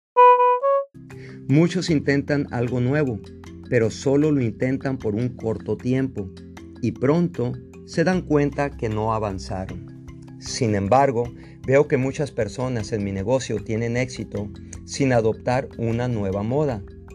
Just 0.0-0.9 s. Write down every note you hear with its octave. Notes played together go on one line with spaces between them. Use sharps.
B4
B4
C#5